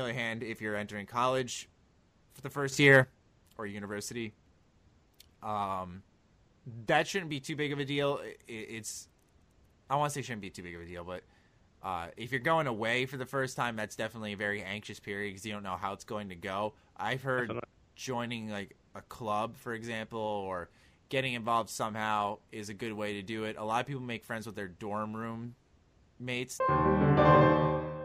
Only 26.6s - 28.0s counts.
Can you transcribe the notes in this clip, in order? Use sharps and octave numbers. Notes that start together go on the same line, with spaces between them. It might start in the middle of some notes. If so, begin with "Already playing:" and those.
Already playing: C5
D#2
G3
D3
D#2 D5
C5
D#2
C5